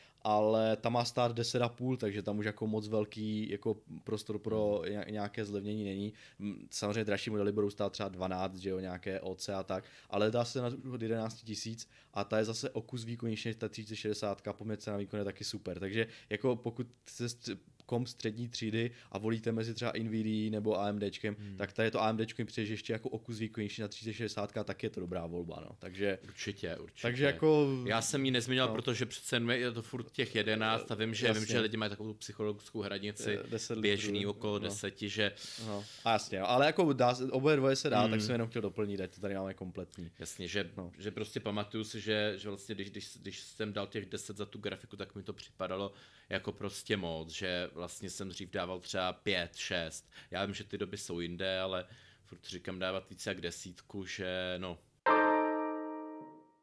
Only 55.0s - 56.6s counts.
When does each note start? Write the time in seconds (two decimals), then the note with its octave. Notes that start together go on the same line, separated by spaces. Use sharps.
55.06 D#4 A4 C5 A#5 D6